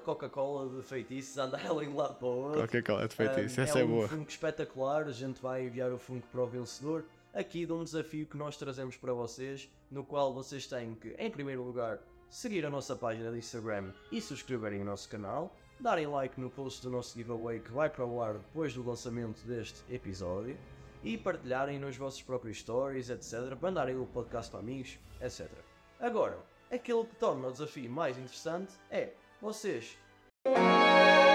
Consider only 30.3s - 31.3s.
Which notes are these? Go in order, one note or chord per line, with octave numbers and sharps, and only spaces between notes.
C4
F#3 A#3 D#4 G#4 C#5 G#5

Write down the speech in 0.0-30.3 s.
Coca-Cola de feitiços a andar ali de um lado para o outro. Coisa de feitiço, Um, essa é, um boa. funko espetacular, a gente vai enviar o funko para o vencedor. Aqui de um desafio que nós trazemos para vocês, no qual vocês têm que, em primeiro lugar, seguir a nossa página de Instagram e subscreverem o nosso canal, darem like no post do nosso giveaway que vai para o ar depois do lançamento deste episódio e partilharem nos vossos próprios stories, etc. Mandarem o podcast para amigos, etc. Agora, aquilo que torna o desafio mais interessante é vocês